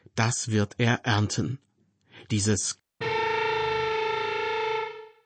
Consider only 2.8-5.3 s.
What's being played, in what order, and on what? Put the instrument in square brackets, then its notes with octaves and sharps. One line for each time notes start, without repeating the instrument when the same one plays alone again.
[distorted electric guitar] A4 A#4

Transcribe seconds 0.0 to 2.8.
das wird er ernten. Dieses